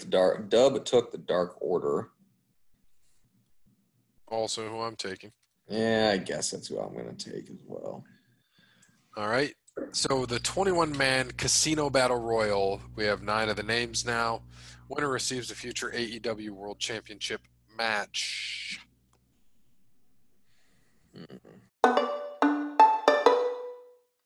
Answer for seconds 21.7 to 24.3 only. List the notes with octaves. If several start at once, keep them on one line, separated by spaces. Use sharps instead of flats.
B3
D5
D4
A5
D5
B4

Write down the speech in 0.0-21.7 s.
the dark. Dub took the Dark Order. Also, who I'm taking. Yeah, I guess that's who I'm going to take as well. All right. So the 21 man casino battle royal, we have nine of the names now. Winner receives a future AEW World Championship match.